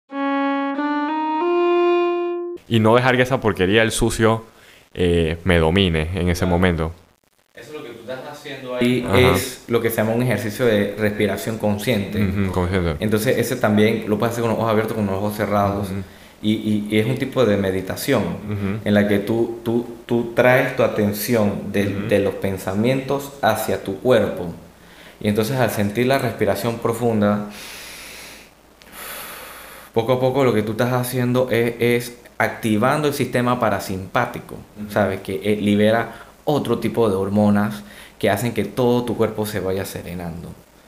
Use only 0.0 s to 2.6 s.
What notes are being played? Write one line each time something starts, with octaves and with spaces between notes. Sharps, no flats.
C#4
D4
D#4
F4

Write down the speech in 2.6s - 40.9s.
Y no dejar que esa porquería, el sucio, eh, me domine en ese momento. Eso es lo que tú estás haciendo ahí es lo que se llama un ejercicio de respiración consciente. Entonces ese también lo puedes hacer con los ojos abiertos, con los ojos cerrados. Y, es un tipo de meditación en la que tú, tú, tú traes tu atención de, los pensamientos hacia tu cuerpo. Y entonces al sentir la respiración profunda, poco a poco lo que tú estás haciendo es, activando el sistema parasimpático, ¿sabes? Que eh, libera otro tipo de hormonas que hacen que todo tu cuerpo se vaya serenando.